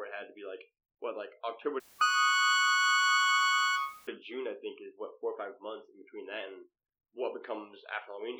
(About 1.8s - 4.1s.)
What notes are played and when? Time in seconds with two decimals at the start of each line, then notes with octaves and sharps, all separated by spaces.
2.01 C#6 D#6 F#6